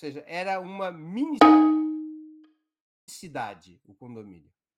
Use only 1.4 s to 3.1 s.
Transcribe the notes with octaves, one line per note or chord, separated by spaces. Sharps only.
D#4 G#5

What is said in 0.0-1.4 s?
seja, era uma mini